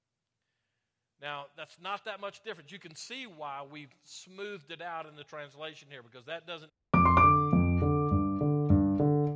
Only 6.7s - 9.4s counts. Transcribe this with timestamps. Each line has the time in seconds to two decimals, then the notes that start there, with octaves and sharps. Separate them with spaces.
6.94 F2 D6
7.05 C6
7.17 D6
7.23 D3
7.53 F2
7.82 D3
8.11 G2
8.41 D3
8.70 G2
9.00 D3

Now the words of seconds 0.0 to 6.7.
Now, that's not that much different. You can see why we've smoothed it out in the translation here because that doesn't